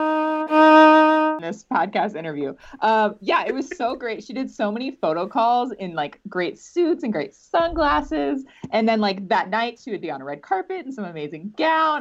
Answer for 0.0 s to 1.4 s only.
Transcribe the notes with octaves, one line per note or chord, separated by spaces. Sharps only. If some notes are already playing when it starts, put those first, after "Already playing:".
Already playing: D#4
D#4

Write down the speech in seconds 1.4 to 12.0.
this podcast interview. Um, yeah, it was so great. She did so many photo calls in like great suits and great sunglasses. And then, like, that night, she would be on a red carpet in some amazing gown.